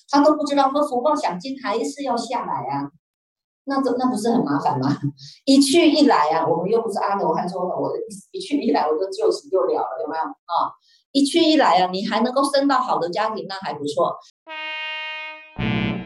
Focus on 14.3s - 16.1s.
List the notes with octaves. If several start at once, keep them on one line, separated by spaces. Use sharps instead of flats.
D#4
B1 A2 D3